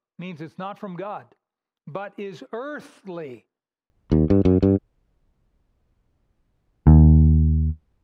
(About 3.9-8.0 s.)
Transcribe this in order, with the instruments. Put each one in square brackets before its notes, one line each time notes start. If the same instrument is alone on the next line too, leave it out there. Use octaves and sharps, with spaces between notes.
[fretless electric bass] D#2
G2
F#2
G2
[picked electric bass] D#2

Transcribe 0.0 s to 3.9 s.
means it's not from God, but is earthly.